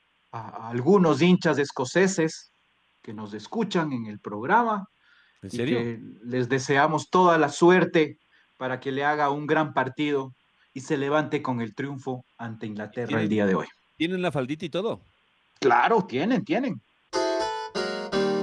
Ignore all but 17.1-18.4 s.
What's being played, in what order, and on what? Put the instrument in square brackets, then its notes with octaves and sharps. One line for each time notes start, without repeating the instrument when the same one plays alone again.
[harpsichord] E4 F#4 G#4 A4 C5
A4 B4
F#3 G#3 A#3 F#4 A#4
D#3 G3 A#3 C4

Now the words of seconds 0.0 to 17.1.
a, a algunos hinchas escoceses que nos escuchan en el programa. ¿En y serio? que les deseamos toda la suerte para que le haga un gran partido y se levante con el triunfo ante Inglaterra ¿Tienen- el día de hoy. ¿Tienen la faldita y todo? Claro, tienen, tienen.